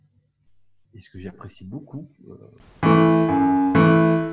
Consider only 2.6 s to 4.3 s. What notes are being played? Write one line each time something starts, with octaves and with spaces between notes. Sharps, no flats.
E3 A3
F#2
E3 A3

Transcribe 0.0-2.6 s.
Et ce que j'apprécie beaucoup euh,